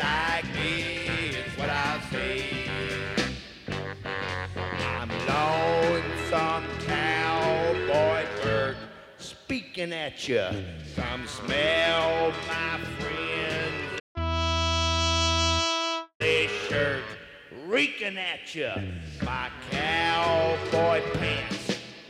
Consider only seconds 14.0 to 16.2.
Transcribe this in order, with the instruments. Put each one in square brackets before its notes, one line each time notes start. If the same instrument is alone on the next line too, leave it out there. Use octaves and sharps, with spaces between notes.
[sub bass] E2 [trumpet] E4